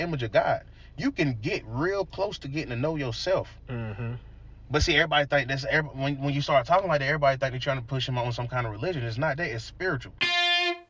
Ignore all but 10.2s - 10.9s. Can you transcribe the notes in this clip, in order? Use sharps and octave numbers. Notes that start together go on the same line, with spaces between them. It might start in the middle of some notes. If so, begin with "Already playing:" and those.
F4